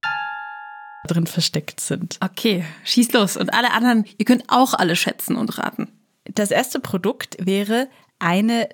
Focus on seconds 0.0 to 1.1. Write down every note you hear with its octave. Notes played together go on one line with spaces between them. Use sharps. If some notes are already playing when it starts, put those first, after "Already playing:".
G#5 A5 F6 A6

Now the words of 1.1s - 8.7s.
drin versteckt sind. Okay, schieß los. Und alle anderen, ihr könnt auch alle schätzen und raten. Das erste Produkt wäre eine